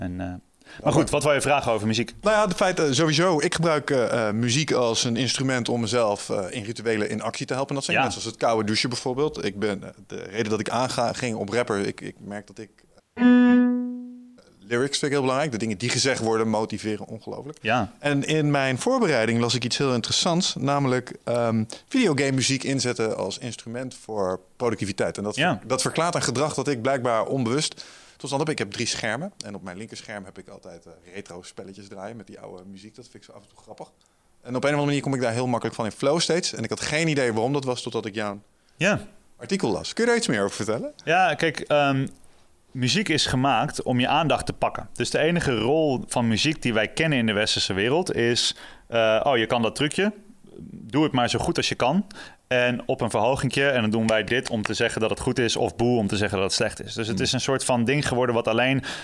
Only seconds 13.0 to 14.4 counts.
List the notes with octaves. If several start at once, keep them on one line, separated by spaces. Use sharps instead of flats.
B3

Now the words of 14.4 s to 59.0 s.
lyrics vind ik heel belangrijk. De dingen die gezegd worden motiveren ongelooflijk. Ja. En in mijn voorbereiding las ik iets heel interessants. Namelijk um, videogame muziek inzetten als instrument voor productiviteit. En dat, ja. dat verklaart een gedrag dat ik blijkbaar onbewust tot stand heb. Ik heb drie schermen. En op mijn linkerscherm heb ik altijd uh, retro spelletjes draaien met die oude muziek. Dat vind ik zo af en toe grappig. En op een of andere manier kom ik daar heel makkelijk van in flow steeds. En ik had geen idee waarom dat was totdat ik jouw ja. artikel las. Kun je daar iets meer over vertellen? Ja, kijk, um, muziek is gemaakt om je aandacht te pakken. Dus de enige rol van muziek die wij kennen in de westerse wereld is... Uh, oh, je kan dat trucje. Doe het maar zo goed als je kan. En op een verhogingje. En dan doen wij dit om te zeggen dat het goed is. Of boe om te zeggen dat het slecht is. Dus het is een soort van ding geworden wat alleen...